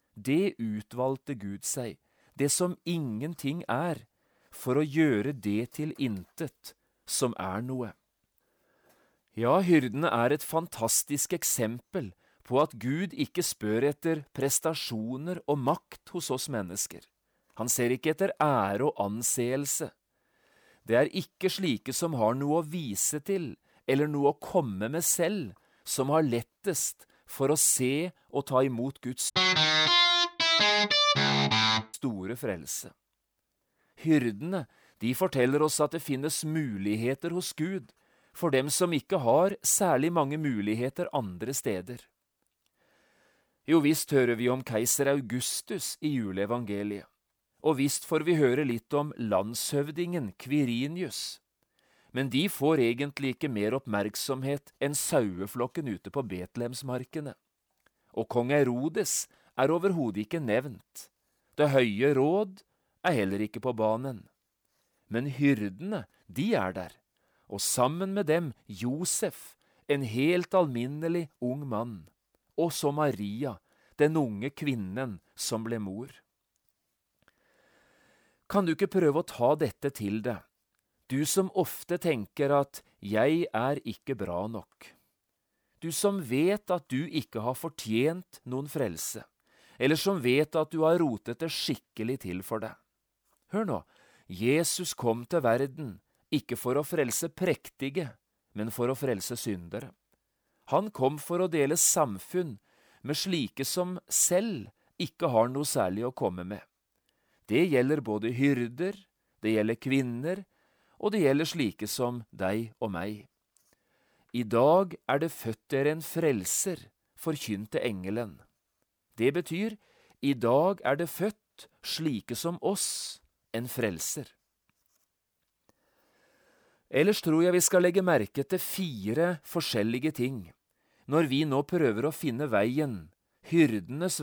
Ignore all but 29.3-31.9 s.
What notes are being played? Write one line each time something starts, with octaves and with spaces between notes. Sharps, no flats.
F#3
D#3
F4
E4
G#3
D5
C#2
A2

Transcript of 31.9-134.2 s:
store frelse. Hyrdene, de forteller oss at det finnes muligheter hos Gud for dem som ikke har særlig mange muligheter andre steder. Jo visst hører vi om keiser Augustus i juleevangeliet, og visst får vi høre litt om landshøvdingen Kvirinius. Men de får egentlig ikke mer oppmerksomhet enn saueflokken ute på Betlehemsmarkene. Og kong Erodes er overhodet ikke nevnt. Det høye råd er heller ikke på banen. Men hyrdene, de er der, og sammen med dem Josef, en helt alminnelig ung mann og så Maria, den unge kvinnen som ble mor. Kan du ikke prøve å ta dette til deg, du som ofte tenker at jeg er ikke bra nok, du som vet at du ikke har fortjent noen frelse, eller som vet at du har rotet det skikkelig til for deg. Hør nå, Jesus kom til verden ikke for å frelse prektige, men for å frelse syndere. Han kom for å dele samfunn med slike som selv ikke har noe særlig å komme med. Det gjelder både hyrder, det gjelder kvinner, og det gjelder slike som deg og meg. I dag er det født dere en frelser, forkynte engelen. Det betyr, i dag er det født slike som oss, en frelser. Ellers tror jeg vi skal legge merke til fire forskjellige ting når vi nå prøver å finne veien, hyrdenes